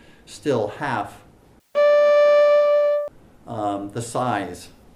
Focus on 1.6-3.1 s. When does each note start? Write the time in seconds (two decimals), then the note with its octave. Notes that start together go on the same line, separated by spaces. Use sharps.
1.76 D5